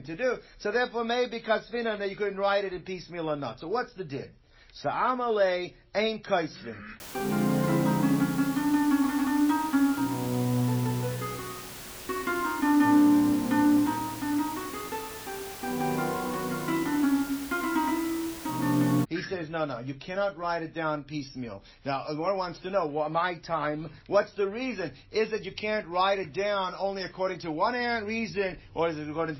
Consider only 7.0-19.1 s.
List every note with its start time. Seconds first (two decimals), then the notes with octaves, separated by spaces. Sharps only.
7.14 D3 F3 G#3 C4 G4
7.32 F4
7.49 F4
7.63 F4
7.68 E4
7.85 D#4
8.03 C#4
8.20 C#4
8.38 C#4
8.56 D4
8.74 D4
8.91 C#4
9.04 C#4
9.09 D4
9.19 C#4
9.27 D4
9.49 D#4
9.73 C#4
9.97 B2 F#3 B3 D#4
10.68 A4
10.85 A4
11.02 B4
11.21 G#4
11.38 F#4
12.09 F#4
12.27 F4
12.44 D#4
12.62 D4
12.80 A#2 G3 C4 D4
13.51 D4
13.86 D#4
14.22 D4
14.38 D#4
14.56 F#4
14.73 G#4
14.92 A4
15.27 G4
15.62 D#3 F#3 B3 G4
15.81 G4
15.98 F4
16.34 F#4
16.51 F4
16.68 E4
16.86 D4
17.03 C#4
17.51 F4
17.63 E4
17.75 D#4
17.87 E4
18.45 C3 F3 A#3 C#4 D#4
18.62 D4
18.81 D4